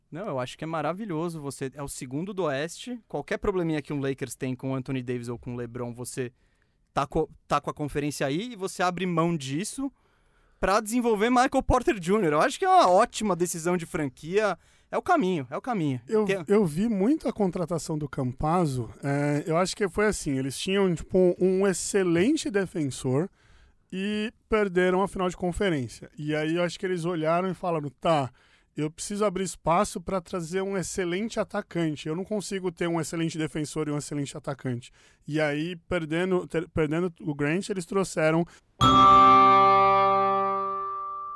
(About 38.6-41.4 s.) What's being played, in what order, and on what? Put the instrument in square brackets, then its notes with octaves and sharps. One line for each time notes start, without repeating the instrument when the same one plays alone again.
[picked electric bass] B1 D#3 C4 [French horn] G3 [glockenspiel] D6 E6